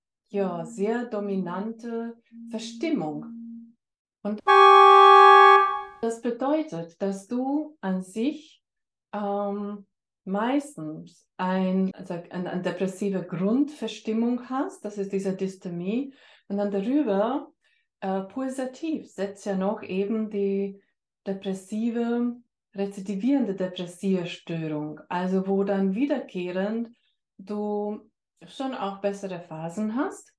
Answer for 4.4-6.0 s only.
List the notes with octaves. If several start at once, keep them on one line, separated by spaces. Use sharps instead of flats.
G4 G#5 C#6